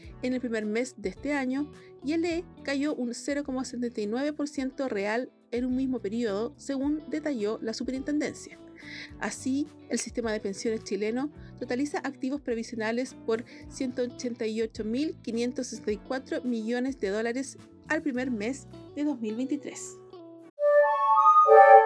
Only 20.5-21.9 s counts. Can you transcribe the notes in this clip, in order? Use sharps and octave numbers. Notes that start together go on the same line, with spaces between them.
D5
A5 C#6
D#6
A4 C#5 D5 G5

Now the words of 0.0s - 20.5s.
en el primer mes de este año y el E cayó un 0,79% real en un mismo periodo, según detalló la superintendencia. Así, el sistema de pensiones chileno totaliza activos previsionales por 188.564 millones de dólares al primer mes de 2023.